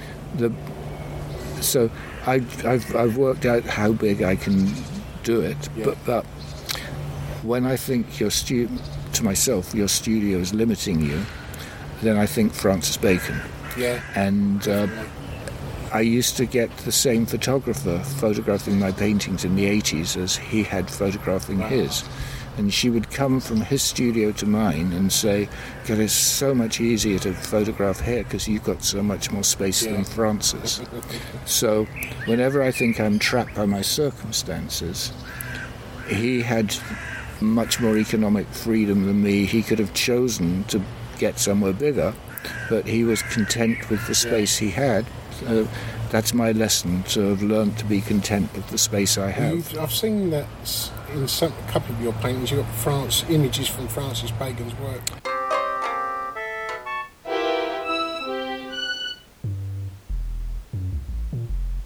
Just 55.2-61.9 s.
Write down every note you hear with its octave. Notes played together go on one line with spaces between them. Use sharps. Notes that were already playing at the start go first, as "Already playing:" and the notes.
C4 C#4 G4 C5
C5 C#5 D#5
A#3 C#4 A4
A4 E5
B2
A5 C#6
E4 F4 G4 A#4 B4 E5
E4 E6
C4 G4
F#6
G2
E1
F#2
C2
A1
A#2
F1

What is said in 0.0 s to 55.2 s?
the so I, I've I've worked out how big I can do it, Yeah. but but when I think your stu- to myself your studio is limiting you, then I think Francis Bacon Yeah. and uh, I used to get the same photographer photographing my paintings in the 80s as he had photographing his. And she would come from his studio to mine and say, God, it's so much easier to photograph here because you've got so much more space Yeah. than Francis. so whenever I think I'm trapped by my circumstances, he had much more economic freedom than me. He could have chosen to get somewhere bigger, but he was content with the space he had. So that's my lesson to have learned to be content with the space I have. You've, I've seen that in some, a couple of your paintings. You've got France images from Francis Bacon's work.